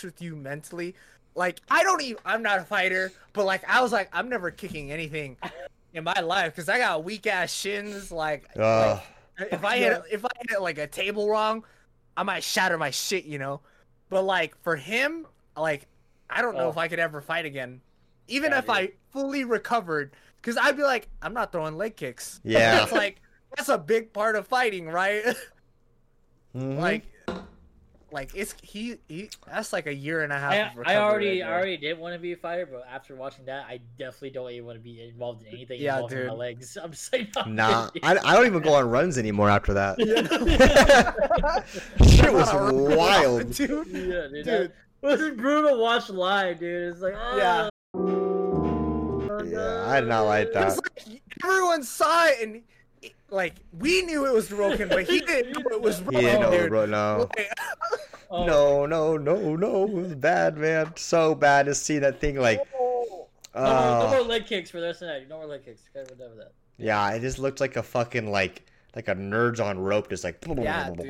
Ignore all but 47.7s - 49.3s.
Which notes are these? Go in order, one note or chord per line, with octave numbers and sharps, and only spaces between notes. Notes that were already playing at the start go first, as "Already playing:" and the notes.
F#3 B3 E4 G4
D#2 D#3 A3
B2 A3 D#4 G4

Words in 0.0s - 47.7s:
with you mentally like i don't even i'm not a fighter but like i was like i'm never kicking anything in my life because i got weak ass shins like, Ugh. like, if i hit if i hit like a table wrong i might shatter my shit you know but like for him like i don't know Oh. if i could ever fight again even Yeah, if i fully recovered because i'd be like i'm not throwing leg kicks Yeah. that's like that's a big part of fighting right Mhm. like like it's he, he that's like a year and a half. I, of I already right I already did want to be a fighter, but after watching that, I definitely don't even want to be involved in anything Yeah, involving my legs. I'm saying no. Nah, I, I don't even go on runs anymore after that. Shit was wild. dude. yeah, dude, Dude. That was brutal watch live, dude. It's like, oh, Yeah.